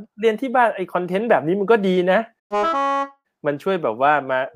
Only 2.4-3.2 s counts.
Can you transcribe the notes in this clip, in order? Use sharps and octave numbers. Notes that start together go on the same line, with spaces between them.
G#3
E4
C#4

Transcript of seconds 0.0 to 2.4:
เรียนที่บ้านไอคอนเทนต์แบบนี้มันก็ดีนะ